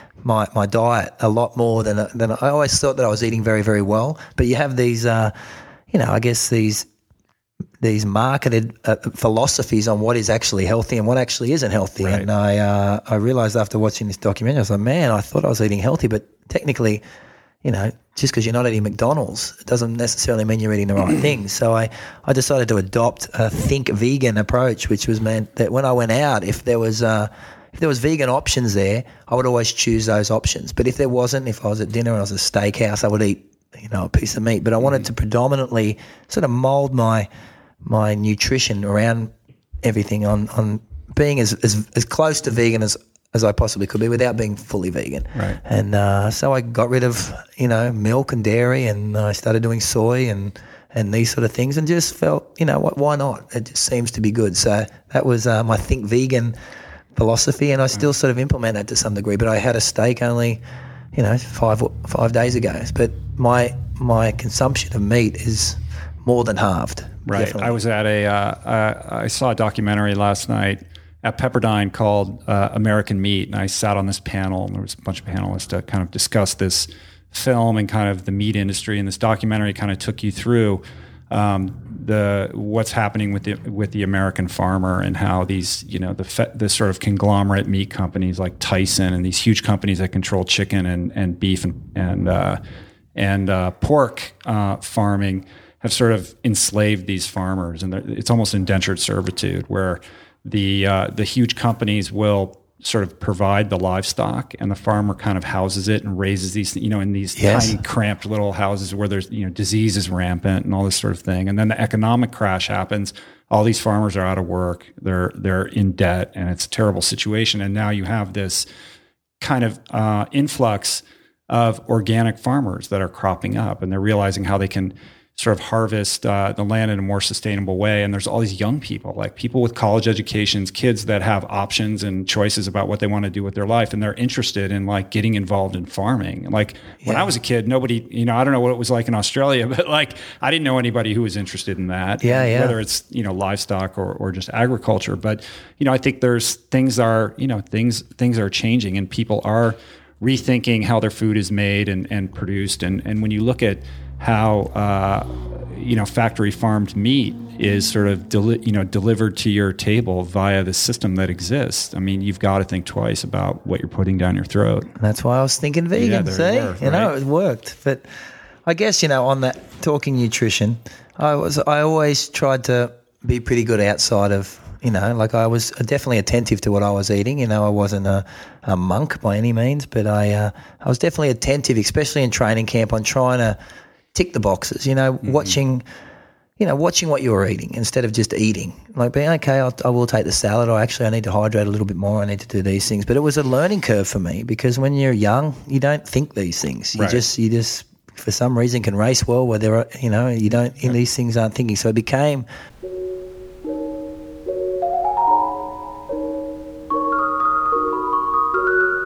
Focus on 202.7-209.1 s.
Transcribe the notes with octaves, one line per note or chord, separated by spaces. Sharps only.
F#4 A#4 C#5
D#4 A#4 C#5
F#4 A#4 C#5
F5
F#5
G#5
A#5
D#4 G#4 C#5 B5
D#4 A#4 C#5
D#4 A#4 C#5 C#6
F6
D#6
D#6
F6
D#6
D#4 F#4 A#4 C#6
B5
C#6
D#6
F#4 A#4 C#5 F6
F#6
F6